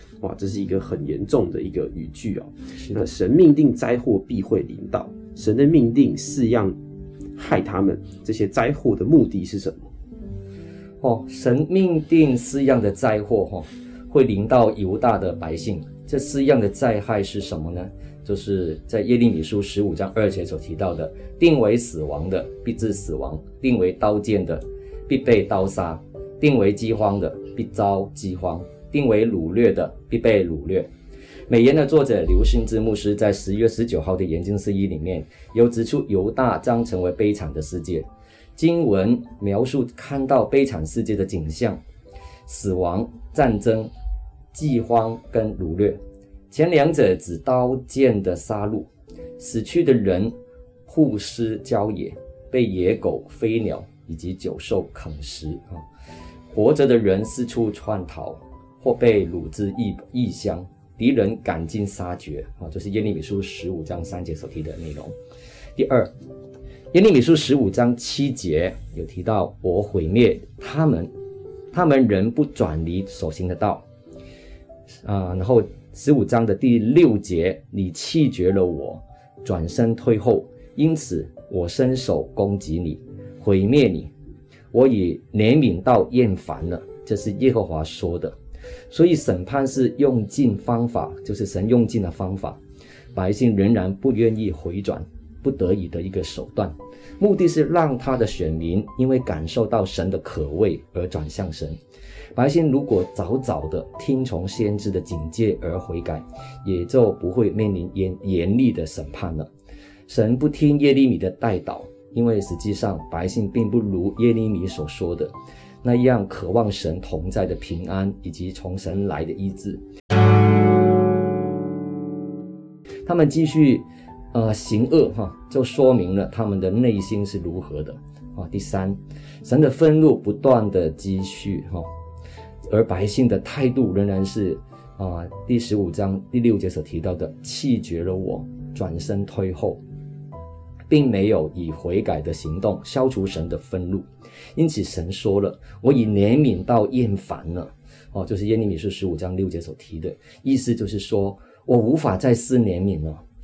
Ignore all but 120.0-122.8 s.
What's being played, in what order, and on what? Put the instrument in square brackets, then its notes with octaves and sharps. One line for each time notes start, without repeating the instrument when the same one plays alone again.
[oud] G#2 D3 F#3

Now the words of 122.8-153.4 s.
他们继续，呃，行恶哈，就说明了他们的内心是如何的啊。第三，神的愤怒不断的积蓄哈，而百姓的态度仍然是啊，第十五章第六节所提到的气绝了我，转身退后。并没有以悔改的行动消除神的愤怒，因此神说了：“我已怜悯到厌烦了。”哦，就是耶利米书十五章六节所提的意思，就是说我无法再施怜悯了。